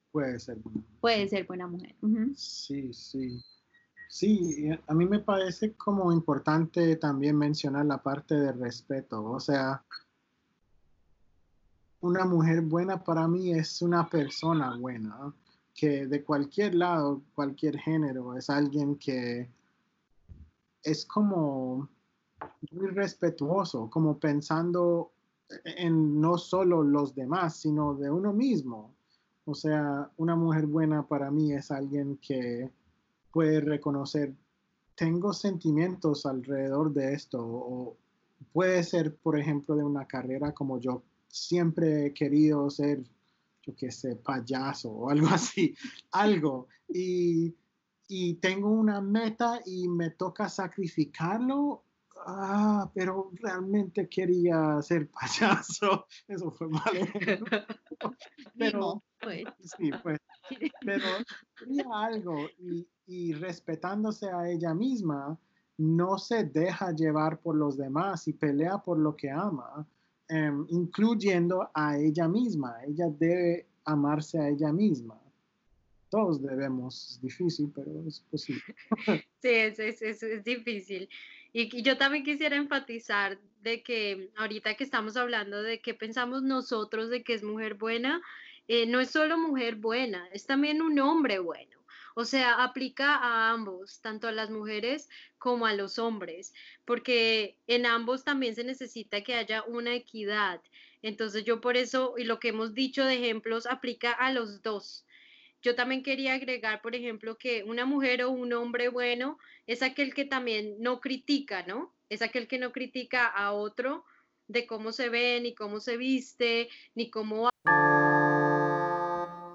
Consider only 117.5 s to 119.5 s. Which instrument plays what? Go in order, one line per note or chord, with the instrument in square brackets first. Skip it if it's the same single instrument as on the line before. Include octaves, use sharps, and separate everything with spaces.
[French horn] D3 [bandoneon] F3 [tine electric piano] A5 D6 [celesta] G#6 A6